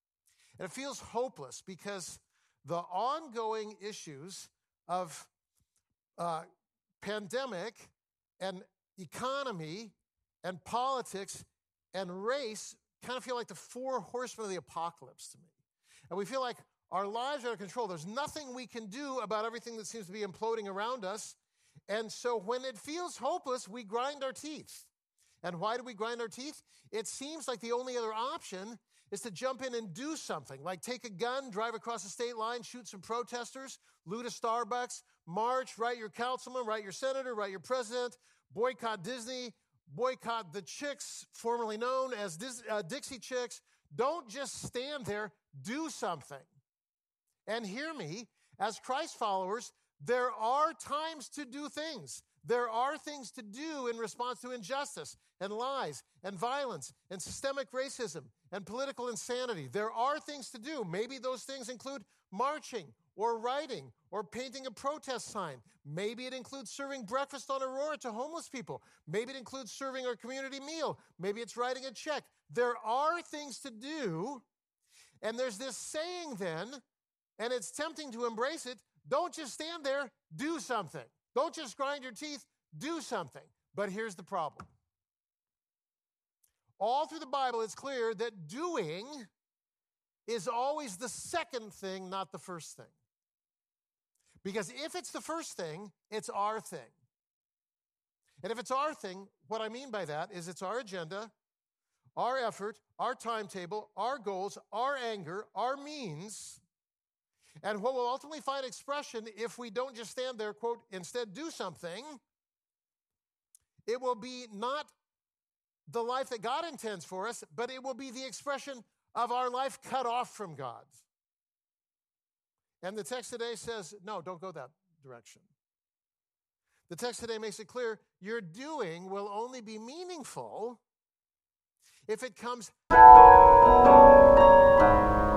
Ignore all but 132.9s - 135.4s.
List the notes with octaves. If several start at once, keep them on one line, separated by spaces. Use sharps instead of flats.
E4 A4 B4 F#5
A#4 C#5 G#5
B2 A#5
C#3 G3 C#5 A5
C#5 A#5
G#2 B5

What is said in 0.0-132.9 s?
And it feels hopeless because the ongoing issues of uh, pandemic and economy and politics and race kind of feel like the four horsemen of the apocalypse to me. And we feel like our lives are out of control. There's nothing we can do about everything that seems to be imploding around us. And so when it feels hopeless, we grind our teeth. And why do we grind our teeth? It seems like the only other option is to jump in and do something, like take a gun, drive across the state line, shoot some protesters, loot a Starbucks, march, write your councilman, write your senator, write your president, boycott Disney, boycott the chicks, formerly known as uh, Dixie Chicks. Don't just stand there, do something. And hear me, as Christ followers, there are times to do things. There are things to do in response to injustice and lies and violence and systemic racism and political insanity. There are things to do. Maybe those things include marching or writing or painting a protest sign. Maybe it includes serving breakfast on Aurora to homeless people. Maybe it includes serving our community meal. Maybe it's writing a check. There are things to do. And there's this saying then, and it's tempting to embrace it don't just stand there, do something. Don't just grind your teeth, do something. But here's the problem. All through the Bible, it's clear that doing is always the second thing, not the first thing. Because if it's the first thing, it's our thing. And if it's our thing, what I mean by that is it's our agenda, our effort, our timetable, our goals, our anger, our means and what will ultimately find expression if we don't just stand there, quote, instead do something, it will be not the life that God intends for us, but it will be the expression of our life cut off from God's. And the text today says, no, don't go that direction. The text today makes it clear your doing will only be meaningful if it comes